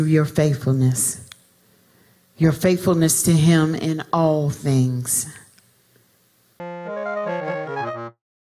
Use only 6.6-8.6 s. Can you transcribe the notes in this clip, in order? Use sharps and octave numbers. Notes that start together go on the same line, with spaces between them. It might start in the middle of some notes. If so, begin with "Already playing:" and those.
Already playing: F3
G#3 A#4
C#5
F5
D#5
F3 C#5
D#3
F3 C#5
D#3
C#3 A#4
A#2 G#5
D#5
A#2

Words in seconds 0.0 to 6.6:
through your faithfulness. Your faithfulness to Him in all things.